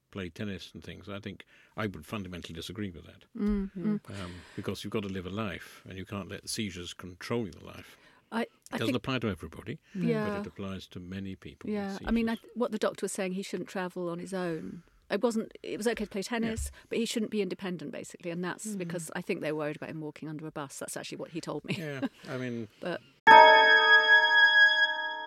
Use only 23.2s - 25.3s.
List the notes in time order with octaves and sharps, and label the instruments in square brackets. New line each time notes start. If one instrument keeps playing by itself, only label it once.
[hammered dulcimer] D#4 A4 [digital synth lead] G#6